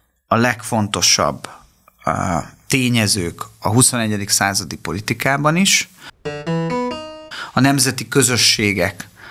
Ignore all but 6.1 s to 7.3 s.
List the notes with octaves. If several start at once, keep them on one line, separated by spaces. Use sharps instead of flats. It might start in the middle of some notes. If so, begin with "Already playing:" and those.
D3
E3
B3
D#4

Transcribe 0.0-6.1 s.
a legfontosabb tényezők a 21. századi politikában is.